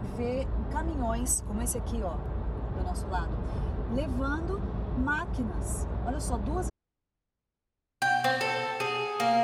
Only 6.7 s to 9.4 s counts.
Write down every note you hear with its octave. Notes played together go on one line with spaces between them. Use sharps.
G5
C4
A4
G#4
A#3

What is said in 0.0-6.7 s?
vê caminhões como esse aqui, ó, do nosso lado, levando máquinas. Olha só, duas